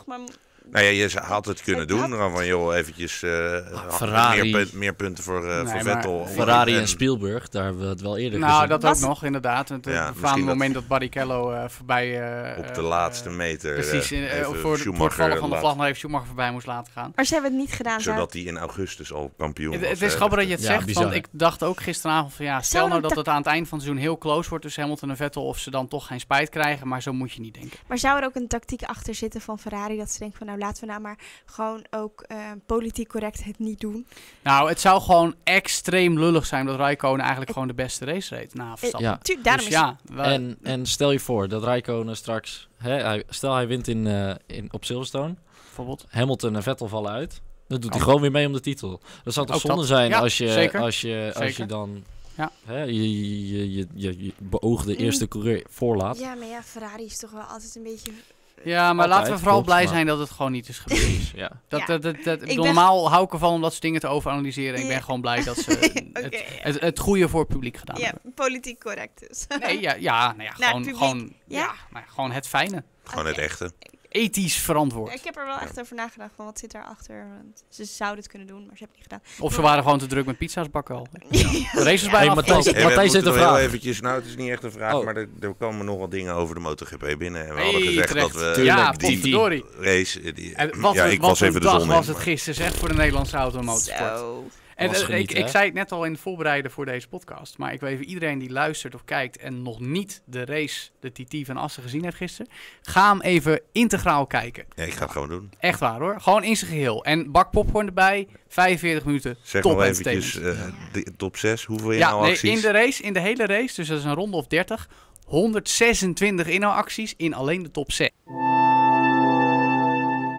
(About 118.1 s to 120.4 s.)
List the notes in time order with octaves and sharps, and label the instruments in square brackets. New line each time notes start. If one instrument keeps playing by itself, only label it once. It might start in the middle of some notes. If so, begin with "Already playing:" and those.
[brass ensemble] C3 E3 A5